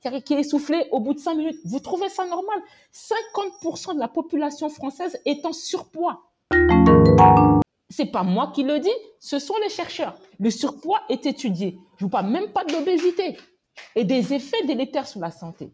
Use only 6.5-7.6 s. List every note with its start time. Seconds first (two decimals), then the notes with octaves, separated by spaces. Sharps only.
6.51 D#2 F4 A#6
6.69 F3 A3 C#4
6.86 G#2 D#3 A#4 C#6
7.06 B4
7.18 F#5 G#5 A#5 C#6
7.37 D4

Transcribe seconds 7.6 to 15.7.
C'est pas moi qui le dis, ce sont les chercheurs. Le surpoids est étudié. Je vous parle même pas de l'obésité et des effets délétères sur la santé.